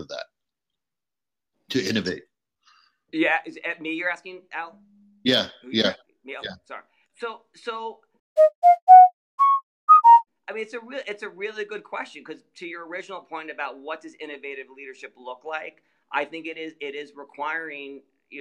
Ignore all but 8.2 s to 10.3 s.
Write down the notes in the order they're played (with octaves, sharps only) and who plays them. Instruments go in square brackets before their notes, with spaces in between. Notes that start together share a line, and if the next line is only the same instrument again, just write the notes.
[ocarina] D#5
F5
F#5
C#6
D#6
A#5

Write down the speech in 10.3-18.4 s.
I mean, it's a real, it's a really good question because to your original point about what does innovative leadership look like, I think it is it is requiring you